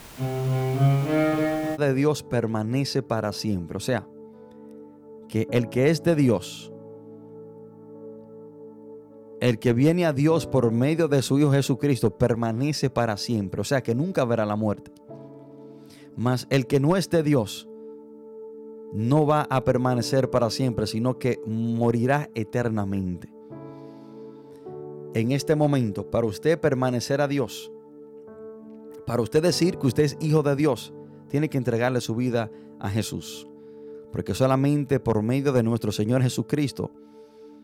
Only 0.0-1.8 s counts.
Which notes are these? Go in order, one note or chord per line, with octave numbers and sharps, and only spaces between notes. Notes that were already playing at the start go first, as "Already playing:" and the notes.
C3
C3
C#3
D#3
D#3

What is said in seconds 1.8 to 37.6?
de Dios permanece para siempre. O sea, que el que es de Dios, el que viene a Dios por medio de su Hijo Jesucristo, permanece para siempre. O sea que nunca verá la muerte. Mas el que no es de Dios, no va a permanecer para siempre, sino que morirá eternamente. En este momento, para usted permanecer a Dios, para usted decir que usted es hijo de Dios, tiene que entregarle su vida a Jesús. Porque solamente por medio de nuestro Señor Jesucristo,